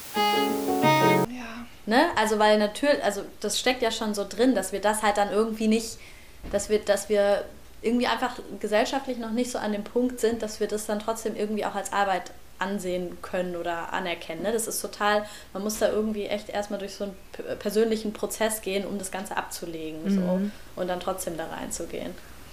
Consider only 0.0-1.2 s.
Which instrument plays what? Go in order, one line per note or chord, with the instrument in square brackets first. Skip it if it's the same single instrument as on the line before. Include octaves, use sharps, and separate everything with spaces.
[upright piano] G#3 [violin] G#4
[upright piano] C#4 F#4 A4
G#3
C#4 F#4 A4
[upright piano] C#3 [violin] D#4
[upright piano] F#3 A3 E4 G#4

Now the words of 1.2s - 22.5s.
Ja. Ne? Also weil natürlich, also das steckt ja schon so drin, dass wir das halt dann irgendwie nicht, dass wir, dass wir irgendwie einfach gesellschaftlich noch nicht so an dem Punkt sind, dass wir das dann trotzdem irgendwie auch als Arbeit ansehen können oder anerkennen. Ne? Das ist total, man muss da irgendwie echt erstmal durch so einen persönlichen Prozess gehen, um das Ganze abzulegen mhm. so, und dann trotzdem da reinzugehen.